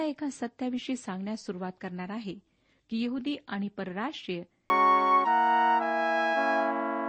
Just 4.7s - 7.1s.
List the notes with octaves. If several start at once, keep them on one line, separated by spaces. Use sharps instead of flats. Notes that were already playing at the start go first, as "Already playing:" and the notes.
Already playing: G#3 C#4 F#4 A#5 C#6
A#3 E4 F#5 A#5
E5 G#5
A#3 C#4 E4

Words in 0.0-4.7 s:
एका सत्याविषयी सांगण्यास सुरुवात करणार आहे की यहुदी आणि परराष्ट्रीय